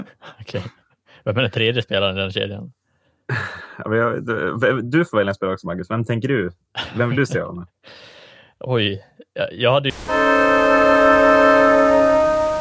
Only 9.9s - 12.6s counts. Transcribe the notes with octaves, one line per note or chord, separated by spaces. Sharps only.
C#4 D#4 A4 C5